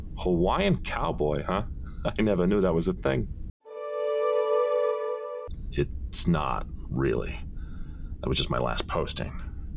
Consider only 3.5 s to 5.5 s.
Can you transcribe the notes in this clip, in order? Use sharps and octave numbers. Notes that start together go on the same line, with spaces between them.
A4 B4 D5